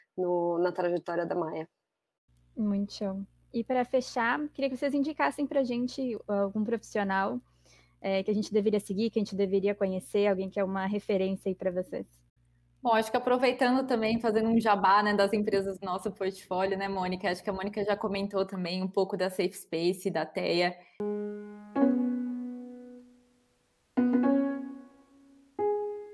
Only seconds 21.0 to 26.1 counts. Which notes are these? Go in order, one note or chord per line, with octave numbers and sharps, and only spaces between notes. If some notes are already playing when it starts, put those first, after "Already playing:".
Already playing: G#3
C#4
B3
B3
B3
C#4
G#4